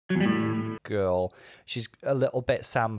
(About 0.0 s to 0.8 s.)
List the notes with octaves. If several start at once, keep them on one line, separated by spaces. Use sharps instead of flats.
F#3
E2
G3
A2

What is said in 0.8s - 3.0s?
girl. She's a little bit Sam